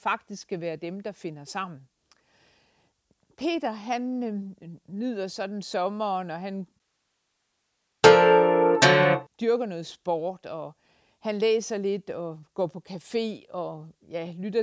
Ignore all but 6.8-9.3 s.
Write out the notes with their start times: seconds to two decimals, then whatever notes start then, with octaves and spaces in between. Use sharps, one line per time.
8.04 F3 D4 A4 A#4
8.82 D3 F3 F#3